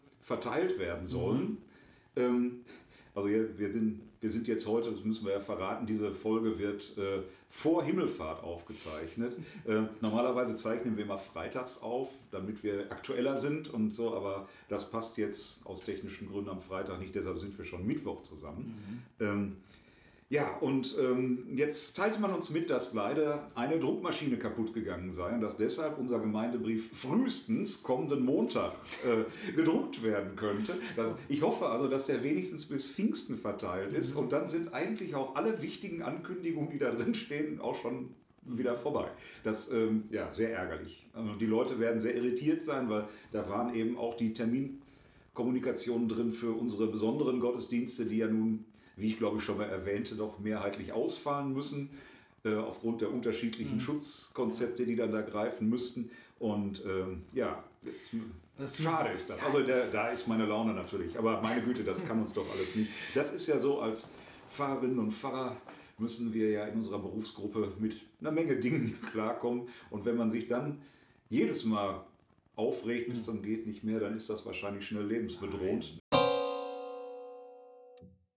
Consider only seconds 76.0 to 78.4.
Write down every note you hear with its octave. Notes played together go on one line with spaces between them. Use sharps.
B3 C#4 C5 G5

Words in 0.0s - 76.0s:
verteilt werden sollen. Ähm, also wir, sind, wir sind jetzt heute, das müssen wir ja verraten, diese Folge wird äh, vor Himmelfahrt aufgezeichnet. Äh, normalerweise zeichnen wir immer freitags auf, damit wir aktueller sind und so, aber das passt jetzt aus technischen Gründen am Freitag nicht, deshalb sind wir schon Mittwoch zusammen. Ähm, ja, und ähm, jetzt teilte man uns mit, dass leider eine Druckmaschine kaputt gegangen sei und dass deshalb unser Gemeindebrief frühestens kommenden Montag äh, gedruckt werden könnte. Das, ich hoffe also, dass der wenigstens bis Pfingsten verteilt ist und dann sind eigentlich auch alle wichtigen Ankündigungen, die da drin stehen, auch schon wieder vorbei. Das ähm, ja sehr ärgerlich. Also die Leute werden sehr irritiert sein, weil da waren eben auch die Terminkommunikationen drin für unsere besonderen Gottesdienste, die ja nun, wie ich glaube ich schon mal erwähnte, doch mehrheitlich ausfallen müssen äh, aufgrund der unterschiedlichen Schutzkonzepte, die dann da greifen müssten. Und ähm, ja, tut- schade ist das. Also der, da ist meine Laune natürlich. Aber meine Güte, das kann uns doch alles nicht. Das ist ja so, als Pfarrerinnen und Pfarrer müssen wir ja in unserer Berufsgruppe mit einer Menge Dingen klarkommen. Und wenn man sich dann jedes Mal aufregt bis zum geht nicht mehr, dann ist das wahrscheinlich schnell lebensbedrohend.